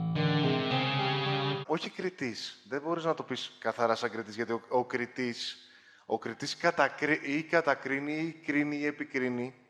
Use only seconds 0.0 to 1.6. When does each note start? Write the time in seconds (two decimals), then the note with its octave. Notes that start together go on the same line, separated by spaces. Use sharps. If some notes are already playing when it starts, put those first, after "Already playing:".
Already playing: A1
0.16 D3 D#3
0.43 C3 G#3
0.71 C#3 C4
0.99 G3
1.26 G3